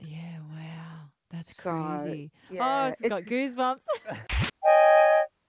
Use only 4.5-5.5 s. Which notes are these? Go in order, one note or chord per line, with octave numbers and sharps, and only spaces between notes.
C#5 D#5 G5 G#5